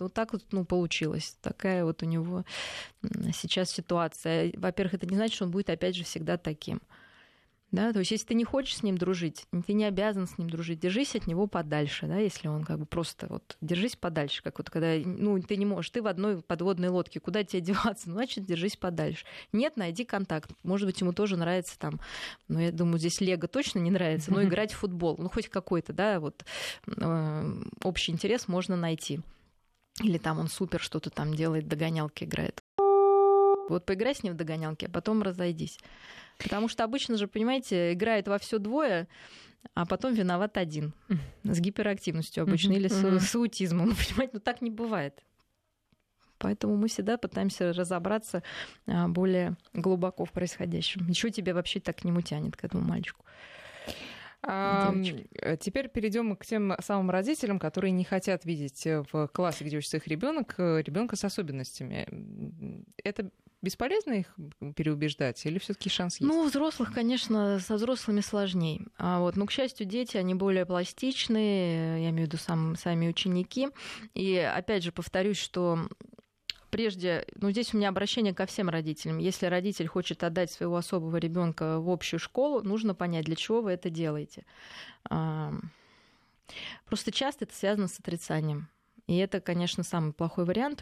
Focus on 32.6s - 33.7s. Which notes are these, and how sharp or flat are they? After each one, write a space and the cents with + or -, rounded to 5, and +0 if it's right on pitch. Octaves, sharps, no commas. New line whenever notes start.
G4 +20